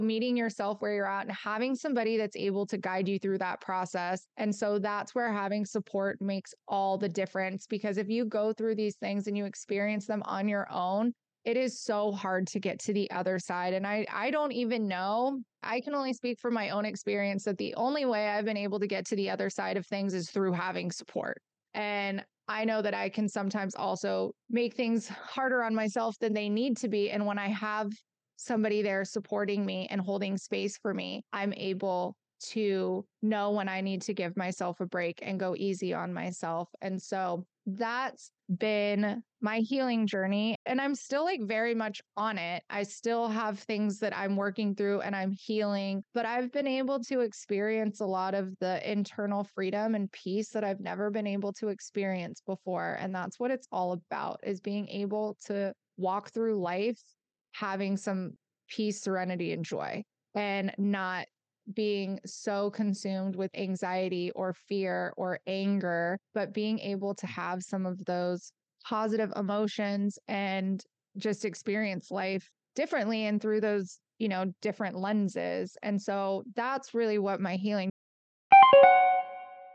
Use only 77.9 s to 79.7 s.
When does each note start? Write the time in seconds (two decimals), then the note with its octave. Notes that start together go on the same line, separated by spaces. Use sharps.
78.52 G5
78.63 C6
78.73 C#5
78.83 F#5